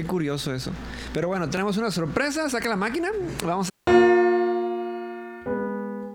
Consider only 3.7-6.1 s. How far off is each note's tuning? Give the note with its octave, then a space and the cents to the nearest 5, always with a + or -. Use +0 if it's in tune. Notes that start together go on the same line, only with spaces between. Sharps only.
A#3 +0 F4 +35
G#3 -30 B3 -15